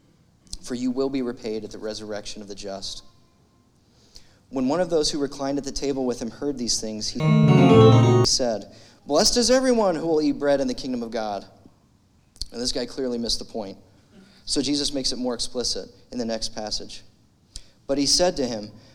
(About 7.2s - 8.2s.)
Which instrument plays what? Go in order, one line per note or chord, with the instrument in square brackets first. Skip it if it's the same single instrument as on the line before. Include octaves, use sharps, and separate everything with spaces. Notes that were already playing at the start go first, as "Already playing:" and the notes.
Already playing: [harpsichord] D#3
[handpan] A3
C#3
[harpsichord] F#3
[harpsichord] F3 [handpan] C4
[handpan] A#2 [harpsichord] A3
[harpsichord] C4
[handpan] A#2 [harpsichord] D#4
[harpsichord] D#4 [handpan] F#4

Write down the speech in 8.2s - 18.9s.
said, Blessed is everyone who will eat bread in the kingdom of God. And this guy clearly missed the point. So Jesus makes it more explicit in the next passage. But he said to him,